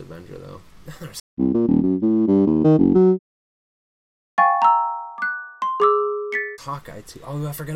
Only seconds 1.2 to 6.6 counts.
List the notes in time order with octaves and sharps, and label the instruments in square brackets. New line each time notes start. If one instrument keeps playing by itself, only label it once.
[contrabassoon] C2
A#2
D#1
F#2
A2
G2
D#2
D#3
F#1
F#3
[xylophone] F5 G5 G#5 C#6 A6
A#5 E6
D6 F#6
C6
G#4 D6 E6
A6 B6 C#7